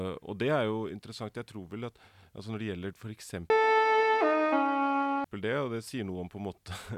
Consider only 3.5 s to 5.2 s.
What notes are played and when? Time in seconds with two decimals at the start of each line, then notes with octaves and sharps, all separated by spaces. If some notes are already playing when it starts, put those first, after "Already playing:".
Already playing: A4
4.23 D#4
4.52 C#4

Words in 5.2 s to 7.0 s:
det, og det sier noe om på en måte